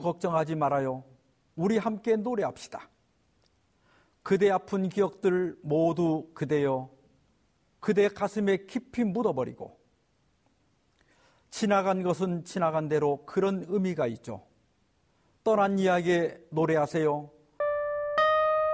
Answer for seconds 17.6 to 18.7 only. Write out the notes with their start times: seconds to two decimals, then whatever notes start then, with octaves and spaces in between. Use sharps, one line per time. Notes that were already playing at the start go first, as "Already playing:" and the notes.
Already playing: D5
18.18 D#5